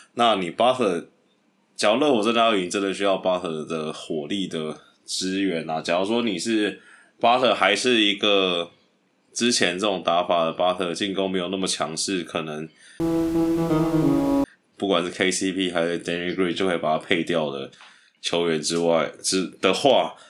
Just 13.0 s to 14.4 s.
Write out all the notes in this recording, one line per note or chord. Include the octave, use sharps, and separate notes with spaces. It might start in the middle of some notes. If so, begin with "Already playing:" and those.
Already playing: E3
E3
E3
D#3
E3
D#3
C#3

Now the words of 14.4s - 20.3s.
不管是 KCP 还是 Danny Green 就会把他配掉的 球员之外之的话。